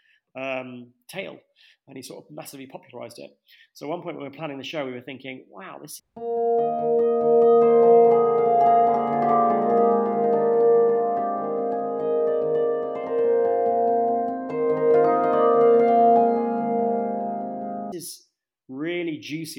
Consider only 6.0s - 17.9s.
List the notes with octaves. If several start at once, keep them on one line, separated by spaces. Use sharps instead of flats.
A#3 A#5
A#3
D#3 D#5
D#3
A#3 D#5
D#3
A#3 D#5
A#3 C5
F3 A#4
D3
G#4
A#3
F5
A#3
G#4
A#3 A#4
D3
G#4
D3
F4
G4
D3
G#3 F4
A#4
C4 G#4
G4
G#3
F4
D#3
D#4
D#3 D4
D#3
D4
G#3
F4
G#3
C4 G4
D#3
G#4
C4
G#4
D#3
D#3 D#5
C4
D5
D#3
D5
D#3
C4 D5
C5
C4 A#4
C5
A#2
A#2
A#2
C4
C4
C4
D#3 C5
D#3
A#4
D#3 F4
D#4
A#3
D#5
A#3 D5
D#3
F5
A#3
F5
G5
D#3
G#3 G#5
G#3
D#3
C3
C4
C4
C4
G#3